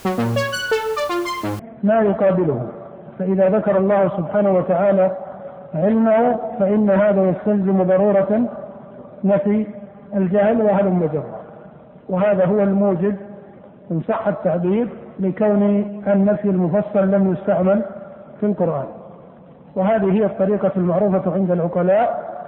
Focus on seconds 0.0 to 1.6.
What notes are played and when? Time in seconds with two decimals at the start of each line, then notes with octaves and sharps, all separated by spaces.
0.05 F#3
0.18 A#2
0.36 C#5
0.52 F#6
0.71 A4
0.97 D5
1.09 F4
1.25 C6
1.43 G#2